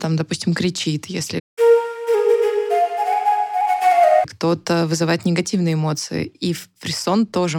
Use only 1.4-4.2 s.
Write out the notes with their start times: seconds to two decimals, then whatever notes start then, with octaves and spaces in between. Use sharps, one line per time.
1.59 A#4
2.08 A#4
2.14 G#4
2.29 A#4
2.42 G#4
2.71 F5
2.98 G#5
3.06 F#5
3.13 G#5
3.25 G#5
3.54 F#5
3.61 G#5
3.68 F#5
3.81 F#5
3.92 F5
4.04 D#5